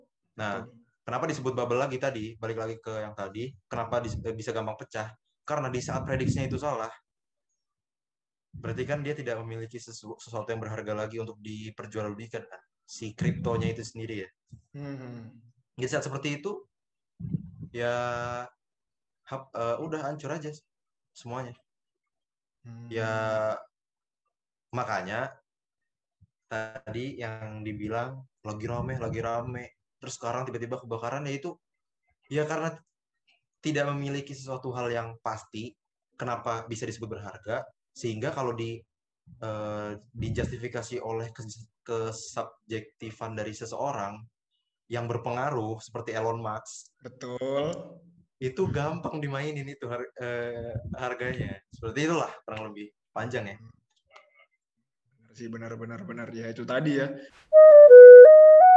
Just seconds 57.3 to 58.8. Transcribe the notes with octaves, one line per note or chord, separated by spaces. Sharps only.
D#5
D5
B4
D#5
F#5